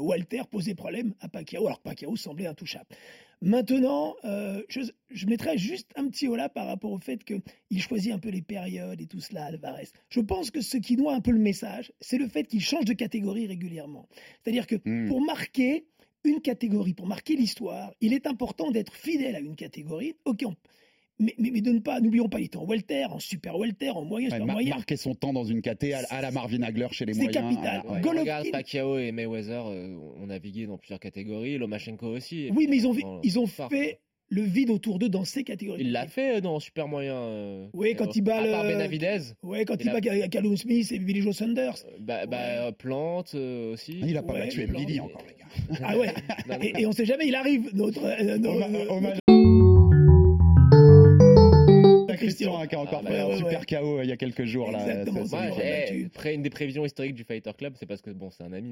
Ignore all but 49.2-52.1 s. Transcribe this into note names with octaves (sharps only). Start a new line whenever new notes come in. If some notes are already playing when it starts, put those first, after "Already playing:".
A3 F#4
F#2
F#2
E2
D3
E2
E2
E2
C3
D3 A4
G2
D3
G3 B4
E2 A4
D3 A4
G3 G4
G4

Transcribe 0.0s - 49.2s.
Walter, posait problème à Pacquiao, alors que Pacquiao semblait intouchable. Maintenant, euh, je, je mettrais juste un petit haut là par rapport au fait qu'il choisit un peu les périodes et tout cela, Alvarez. Je pense que ce qui noie un peu le message, c'est le fait qu'il change de catégorie régulièrement. C'est-à-dire que Hmm. pour marquer une catégorie, pour marquer l'histoire, il est important d'être fidèle à une catégorie. Ok, on- mais, mais, mais de ne pas, n'oublions pas, il était en welter, en super welter, en moyen, ouais, super mar- moyen. marquer son temps dans une KT à, à la Marvin Hagler chez les C'est moyens. capital. à la- ouais. Golovkin- Regarde Pacquiao et Mayweather, euh, on navigué dans plusieurs catégories. Lomachenko aussi. Oui, mais ils ont, ils ont fait le vide autour d'eux dans ces catégories. Il l'a fait dans super moyen. euh, Oui, quand euh, il bat à part Benavidez. Ouais, quand Il il a- bat Callum Smith et Billy Joe Saunders. euh, Bah, bah, Plante euh, aussi. Il a pas Ouais, battu blancs. encore, les gars. Ah ouais. Non, non, et, et on sait jamais, il arrive, notre, euh, notre- Homa- notre Hommage